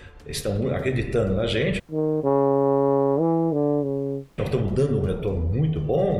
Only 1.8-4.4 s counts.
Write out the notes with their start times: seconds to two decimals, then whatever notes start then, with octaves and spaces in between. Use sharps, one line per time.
1.92 D#3
2.24 C#3
3.20 E3
3.52 D3
3.84 C#3